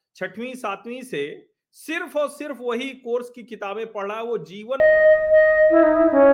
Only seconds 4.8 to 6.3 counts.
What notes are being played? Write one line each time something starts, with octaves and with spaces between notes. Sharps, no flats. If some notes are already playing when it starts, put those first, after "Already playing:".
Already playing: D#5
D#5
E4
D#4
E4
C#4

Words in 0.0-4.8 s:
छठवीं, सातवीं से सिर्फ़ और सिर्फ़ वही कोर्स की किताबें पढ़ रहा है वो जीवन